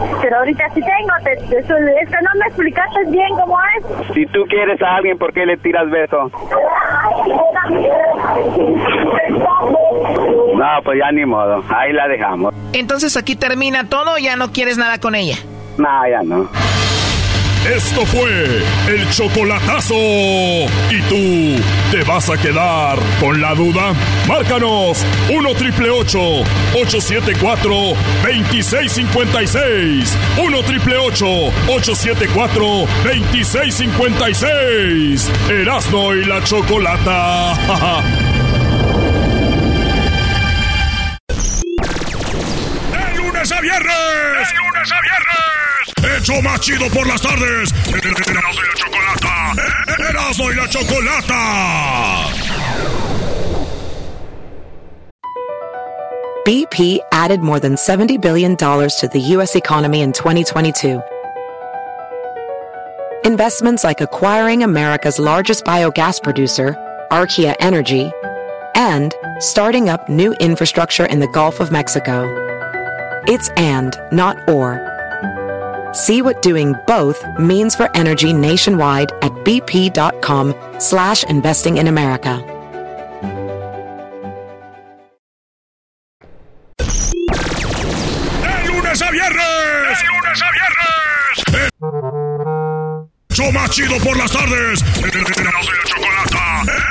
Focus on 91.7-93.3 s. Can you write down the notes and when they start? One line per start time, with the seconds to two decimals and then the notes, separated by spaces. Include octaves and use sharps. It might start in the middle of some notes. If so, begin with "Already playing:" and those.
91.82 D#3
91.91 D3
92.02 C3
92.11 D3
92.38 D3
92.44 D#3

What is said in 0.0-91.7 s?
Pero ahorita sí tengo, te, te- es que no me explicaste bien cómo es. Si tú quieres a alguien, ¿por qué le tiras beso? No, pues ya ni modo. Ahí la dejamos. Entonces aquí termina todo, ya no quieres nada con ella. No, ya no. Esto fue el chocolatazo. ¿Y tú te vas a quedar con la duda? Márcanos 1 triple 874 2656. 1 triple 874 2656. Erasno y la chocolata. lunes a viernes! ¡De lunes a viernes! ¡Hecho más chido por las tardes! ¡Erasmo y la chocolata! ¡Erasmo y la chocolata! BP added more than $70 billion to the U.S. economy in 2022. Investments like acquiring America's largest biogas producer, Archaea Energy, and starting up new infrastructure in the Gulf of Mexico. It's and, not or. See what doing both means for energy nationwide at bp.com slash investing in America. ¡De lunes a viernes! ¡De lunes a viernes!